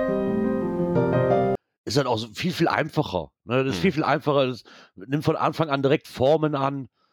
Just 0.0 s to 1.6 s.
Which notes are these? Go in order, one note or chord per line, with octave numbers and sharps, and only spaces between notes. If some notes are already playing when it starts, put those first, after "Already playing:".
Already playing: C4 C5 D#5
G3
A2
C4
F3
F3
C3 A#4 D5
C3 C5 D#5
G3 D5 F5